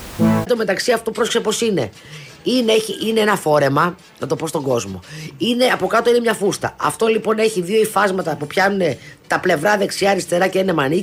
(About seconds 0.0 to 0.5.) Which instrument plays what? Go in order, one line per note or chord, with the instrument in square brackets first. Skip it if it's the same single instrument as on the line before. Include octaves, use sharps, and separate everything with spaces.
[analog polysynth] A2 E3 A3 E4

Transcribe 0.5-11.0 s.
Το μεταξύ αυτό πρόσεξε πώς είναι. Είναι, έχει, είναι ένα φόρεμα, να το πω στον κόσμο. Είναι, από κάτω είναι μια φούστα. Αυτό λοιπόν έχει δύο υφάσματα που πιάνουν τα πλευρά δεξιά-αριστερά και είναι μανίκι.